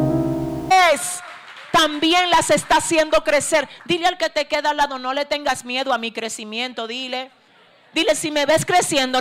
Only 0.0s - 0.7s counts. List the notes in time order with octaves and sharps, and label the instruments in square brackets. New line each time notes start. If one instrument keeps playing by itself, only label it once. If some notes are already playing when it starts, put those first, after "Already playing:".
Already playing: [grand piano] C#2 C3 D#3 D#4
E4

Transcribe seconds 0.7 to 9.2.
es. también las está haciendo crecer. Dile al que te queda al lado, no le tengas miedo a mi crecimiento, dile. Dile, si me ves creciendo,